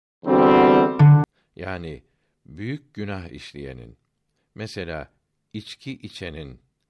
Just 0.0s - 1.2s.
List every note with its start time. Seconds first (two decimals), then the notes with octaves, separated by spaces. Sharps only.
0.24 E2 D3 G3 C4 F#4
0.99 D3